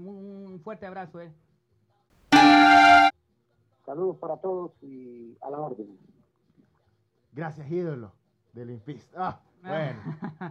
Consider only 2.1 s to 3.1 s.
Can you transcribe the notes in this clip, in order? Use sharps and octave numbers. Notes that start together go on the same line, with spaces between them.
D4 F5 G5 G#5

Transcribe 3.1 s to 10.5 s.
saludos para todos y a la orden Gracias, ídolo del Impist. Ah, bueno.